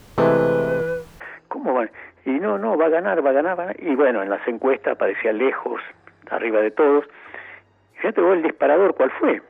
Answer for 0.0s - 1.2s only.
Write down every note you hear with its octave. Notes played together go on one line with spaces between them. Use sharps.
C3 E3 G#3 A3 B4